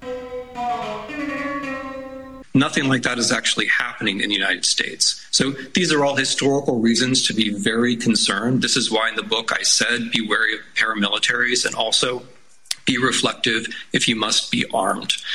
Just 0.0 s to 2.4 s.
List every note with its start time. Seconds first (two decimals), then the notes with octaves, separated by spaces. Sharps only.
0.02 B3
0.55 A#3
0.69 A3
0.81 G#3
1.08 D4
1.19 C#4
1.28 C4
1.37 C#4
1.63 C4